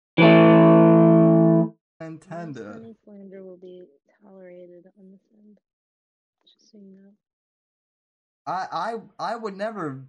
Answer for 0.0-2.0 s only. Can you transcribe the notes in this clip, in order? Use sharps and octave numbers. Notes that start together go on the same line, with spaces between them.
E3 A3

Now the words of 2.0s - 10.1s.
intended. Sunny slander will be tolerated on this end. Just so you know. I I I would never